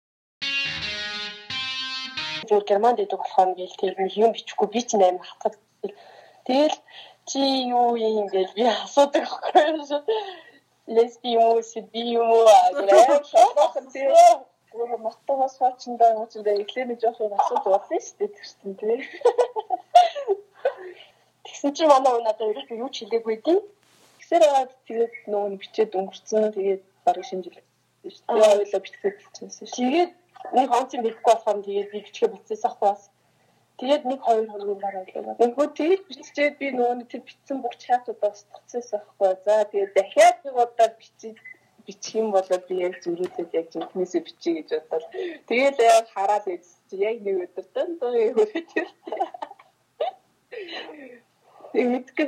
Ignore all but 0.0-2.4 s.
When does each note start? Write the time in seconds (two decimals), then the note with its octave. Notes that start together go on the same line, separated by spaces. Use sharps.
0.43 C#4
0.66 D#2
0.82 G#3
1.51 C4
2.18 D#4 A#4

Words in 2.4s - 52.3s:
зөвхөн германд идэг болохоор ингээл тийм юм бичихгүй би чинь амар хатгад. Тэгэл чи юу юм гээл би асуудаг байхгүй лесби юм уу би юм уу гэх шахах тийм мотогоос хоочндаа хоочндаа эхлэний жоох юм асууд болно шүү дээ тэрсэн тийм тэгсэн чи манай уу надад ерөөс юу ч хэлээгүй дээ. Тэгсээр аваад тэгээд нөгөө бичээд өнгөрцөн. Тэгээд бараг шинжил шүү дээ. Ойлоо бичгээд хэлчихсэн шүү тэгээд нэг онцын бихгүй болохоор тэгээд би бичгээ бицээс ахгүй бас Тэгээд нэг хоёр хоногийн дараа болоо. Нөгөө тэгээд биччихээд би нөгөө тэр бичсэн бүх чатуудаа устгацсан байхгүй. За тэгээд дахиад нэг удаа бичиж бичих юм бол би яг зүрүүлээд яг жинхнээсээ бичиж гэж бодвол тэгээд яг хараад үзчих яг нэг өдөр дандаа хөрөж Мэдгүй